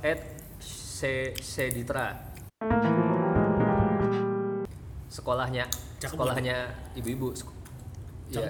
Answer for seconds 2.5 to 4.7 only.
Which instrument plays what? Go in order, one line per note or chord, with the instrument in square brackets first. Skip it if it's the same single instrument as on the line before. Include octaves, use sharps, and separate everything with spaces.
[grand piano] A3
[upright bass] A2 [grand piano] A#3
[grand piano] E3
F3
F#3
G3
[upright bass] A2 [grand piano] G#3
[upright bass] A#2 [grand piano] G#3
[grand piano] G3
[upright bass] A#2
A2
[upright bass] A#2 [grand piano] G3